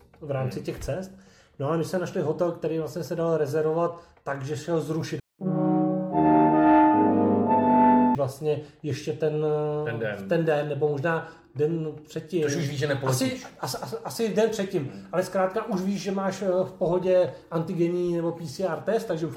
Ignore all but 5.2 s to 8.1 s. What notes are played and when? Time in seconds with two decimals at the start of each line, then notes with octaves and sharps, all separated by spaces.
5.41 D#3 F#3
6.12 D#2 F#3 D#4 G4 F5 A5
6.51 D#4 D#5 F5 F#5 A5
6.94 G#2 D3 G3 G#3 A#3 C4
7.46 G1 G#3 B3 E5 A5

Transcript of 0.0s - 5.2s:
v rámci těch cest. No a my jsme našli hotel, který vlastně se dal rezervovat tak, že šel zrušit